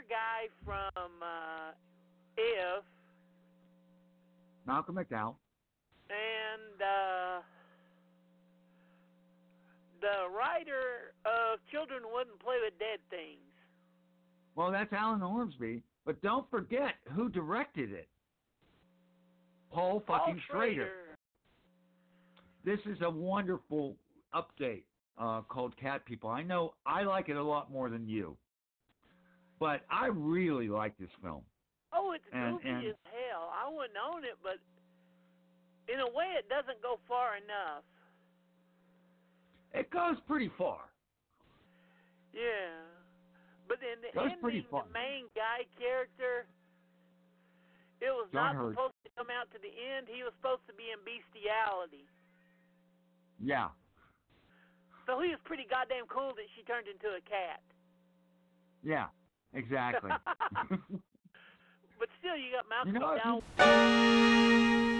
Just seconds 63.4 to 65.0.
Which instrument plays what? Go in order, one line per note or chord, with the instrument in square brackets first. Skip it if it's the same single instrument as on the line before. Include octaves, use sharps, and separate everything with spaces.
[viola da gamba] A#3 G#4 A#4 [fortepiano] D5 F#5